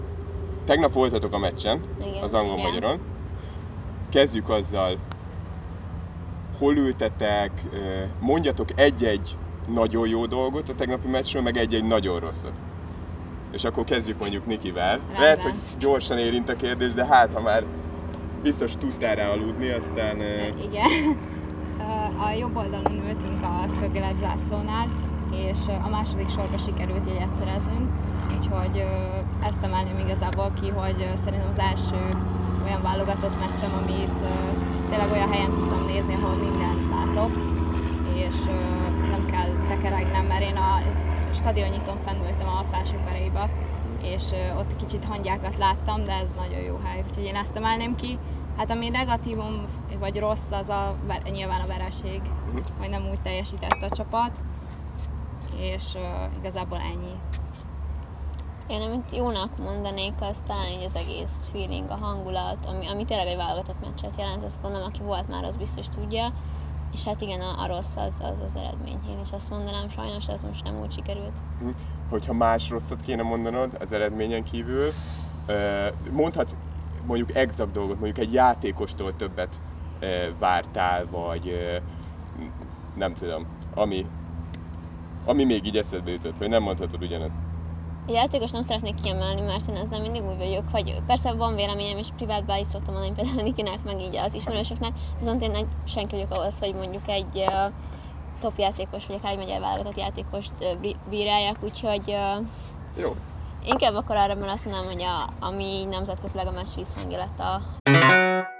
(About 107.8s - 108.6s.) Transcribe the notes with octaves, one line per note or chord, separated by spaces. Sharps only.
C#3
E3
C3
F#3